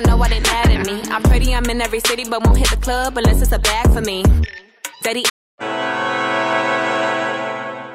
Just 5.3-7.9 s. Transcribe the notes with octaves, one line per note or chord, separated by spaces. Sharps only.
A2 C3 B3 C#5 E5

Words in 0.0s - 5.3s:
know why they mad at me. I'm pretty, I'm in every city, but won't hit the club unless it's a bag for me. Daddy,